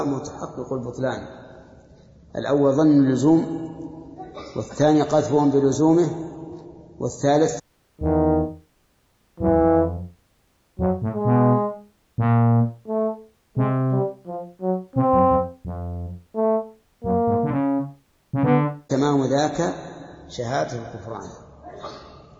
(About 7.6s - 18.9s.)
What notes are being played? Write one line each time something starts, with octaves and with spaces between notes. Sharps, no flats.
E2 D#3
F#2 E3
F2
E2
F2
F2 F#3
A2
G#3
B2
A#2
A3
C3 G#3
G3
F3
F#3
C3 C4
F#2
F2
F2
A3
F#2 A#3
G#2
D3
C#3
C#3
D3 B3